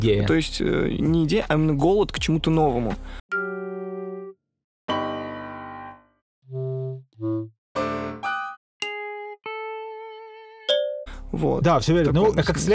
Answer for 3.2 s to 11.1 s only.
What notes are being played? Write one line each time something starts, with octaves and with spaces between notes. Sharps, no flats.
F#3 G4 F6
G1 D#4 G4 B5 C#6 F#7
C3
A2
D#1 A3 D4 C5 D6
G5 D6 D#6 F#6
G#4 F7
A4
C5 D5 G7